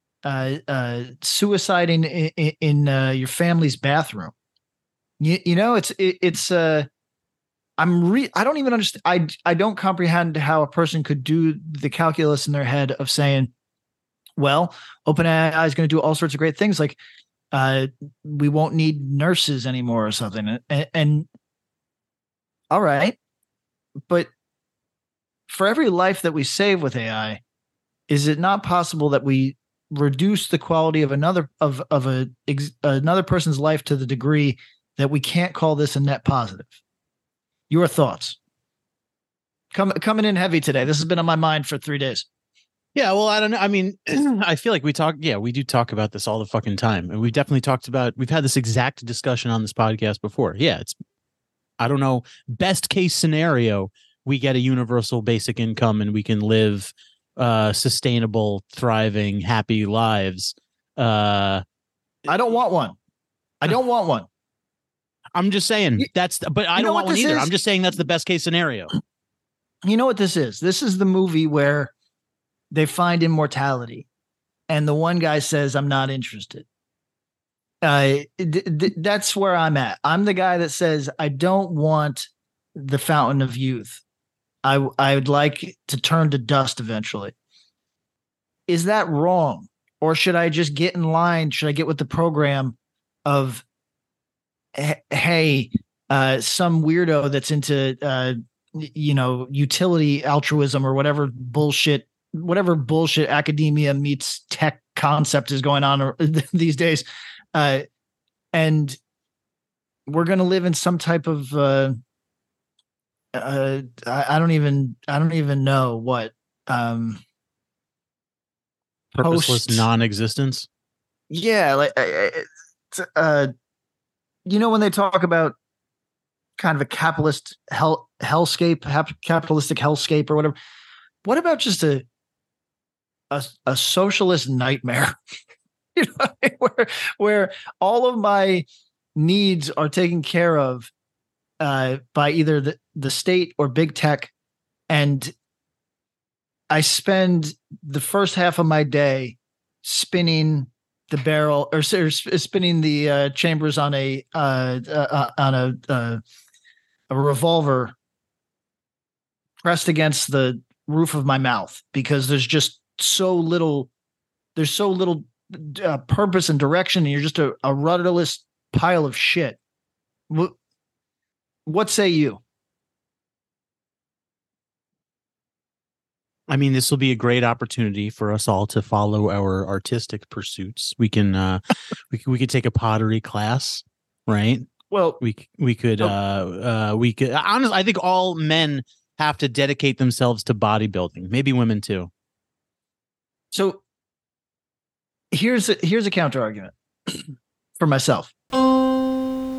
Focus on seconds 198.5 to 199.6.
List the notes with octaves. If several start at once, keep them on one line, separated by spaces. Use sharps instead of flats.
C4 C5